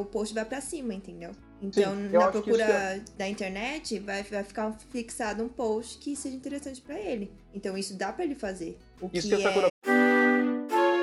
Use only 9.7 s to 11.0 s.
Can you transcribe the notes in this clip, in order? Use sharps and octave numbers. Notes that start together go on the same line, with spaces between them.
B3 D4 G4
F4 A4 C#5